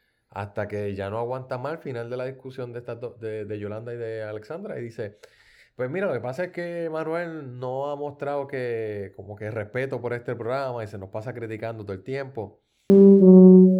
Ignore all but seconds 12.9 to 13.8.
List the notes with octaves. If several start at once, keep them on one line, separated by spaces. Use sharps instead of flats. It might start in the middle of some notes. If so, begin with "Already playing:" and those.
Already playing: G3
F#3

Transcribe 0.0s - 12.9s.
hasta que ya no aguanta más al final de la discusión de, estas de, Yolanda y de Alexandra y dice, pues mira, lo que pasa es que Manuel no ha mostrado que como que respeto por este programa y se nos pasa criticando todo el tiempo.